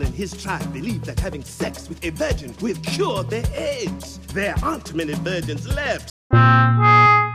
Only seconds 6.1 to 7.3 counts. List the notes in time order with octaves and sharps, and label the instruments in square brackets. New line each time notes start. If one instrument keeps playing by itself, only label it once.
[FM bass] A#2 [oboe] C4
[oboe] G#4